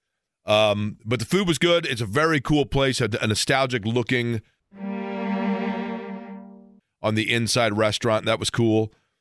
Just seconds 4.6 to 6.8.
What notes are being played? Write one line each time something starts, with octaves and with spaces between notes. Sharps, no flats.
G3 A#3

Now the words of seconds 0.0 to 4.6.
Um, but the food was good. It's a very cool place, a, a nostalgic looking